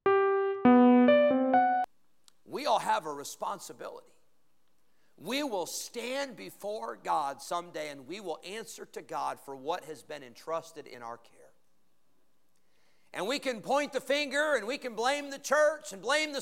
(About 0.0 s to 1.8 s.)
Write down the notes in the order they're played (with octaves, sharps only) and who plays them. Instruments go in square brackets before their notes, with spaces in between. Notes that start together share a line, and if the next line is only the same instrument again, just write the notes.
[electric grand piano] G4
B3
D5
C4
F#5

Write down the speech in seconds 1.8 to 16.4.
we all have a responsibility. We will stand before God someday and we will answer to God for what has been entrusted in our care. And we can point the finger and we can blame the church and blame the